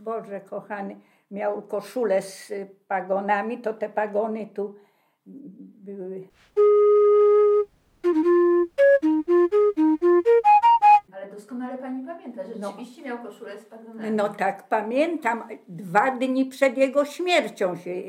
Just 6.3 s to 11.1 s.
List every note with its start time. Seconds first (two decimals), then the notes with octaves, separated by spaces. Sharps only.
6.57 G#4
8.04 F4
8.14 D#4
8.24 F4
8.78 C#5
9.03 D#4
9.28 F4
9.52 G#4
9.77 D#4
10.02 F4
10.25 A#4
10.44 G#5
10.63 A#5
10.82 G#5